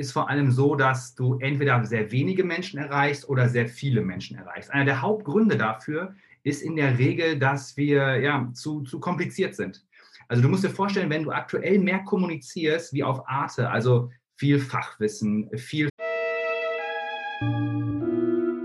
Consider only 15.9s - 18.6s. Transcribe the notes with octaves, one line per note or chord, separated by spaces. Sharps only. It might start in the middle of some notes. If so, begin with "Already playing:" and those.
A#4 E5
G#5
A#2 D4
B3 E4 F4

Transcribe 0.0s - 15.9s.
ist vor allem so, dass du entweder sehr wenige Menschen erreichst oder sehr viele Menschen erreichst. Einer der Hauptgründe dafür ist in der Regel, dass wir ja zu, zu kompliziert sind. Also du musst dir vorstellen, wenn du aktuell mehr kommunizierst wie auf Arte, also viel Fachwissen, viel